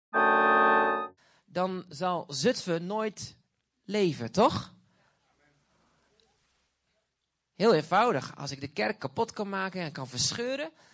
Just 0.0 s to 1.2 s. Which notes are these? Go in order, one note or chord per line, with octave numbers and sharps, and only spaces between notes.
F#2 D3 A3 G5 A5 D#6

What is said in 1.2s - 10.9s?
dan zal Zutphen nooit leven, toch? Heel eenvoudig. Als ik de kerk kapot kan maken en kan verscheuren,